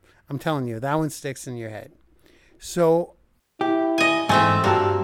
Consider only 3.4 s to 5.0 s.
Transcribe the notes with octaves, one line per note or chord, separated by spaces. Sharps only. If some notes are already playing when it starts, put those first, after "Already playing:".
E4 G4
D#5 G#5
G#2 E3 A3 C4 E5 G#5
G2 A#3 F#4 G4 A5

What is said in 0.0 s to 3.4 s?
I'm telling you, that one sticks in your head. So